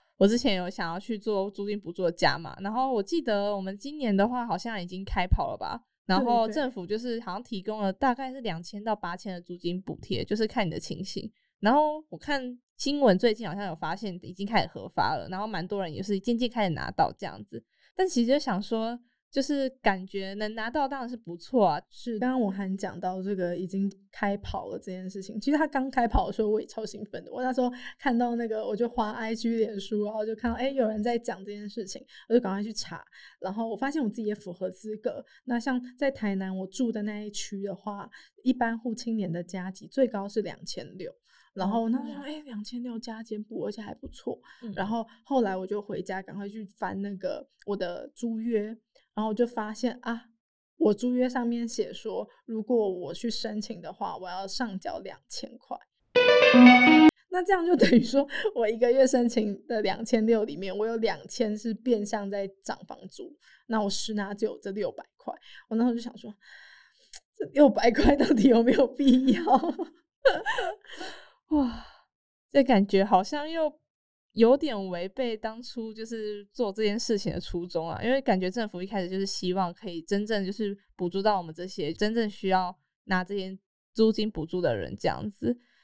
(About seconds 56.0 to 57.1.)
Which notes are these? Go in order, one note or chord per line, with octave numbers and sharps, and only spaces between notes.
B4
D5
C5
B3
F#5
D#4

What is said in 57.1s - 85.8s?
那这样就等于说我一个月申请的两千六里面，我有两千是变相在涨房租，那我实拿就有这六百块。我那时候就想说，这六百块到底有没有必要？哇！这感觉好像又有点违背当初就是做这件事情的初衷啊，因为感觉政府一开始就是希望可以真正就是补助到我们这些真正需要拿这些租金补助的人这样子。